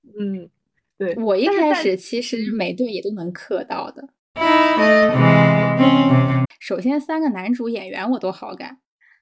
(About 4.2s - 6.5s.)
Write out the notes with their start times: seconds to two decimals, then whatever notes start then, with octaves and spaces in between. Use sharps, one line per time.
4.38 D#4 E4
4.79 A3 D#5
5.12 C3 E3 G#3
5.78 C4 C#4
6.09 C3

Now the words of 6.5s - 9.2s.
首先三个男主演员我都好感，